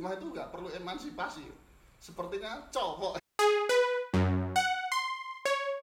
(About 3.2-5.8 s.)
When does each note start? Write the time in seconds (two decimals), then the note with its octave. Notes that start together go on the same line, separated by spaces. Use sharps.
3.39 G#4
3.69 B4
4.14 F#2
4.56 F#5
4.92 C6
5.45 C#5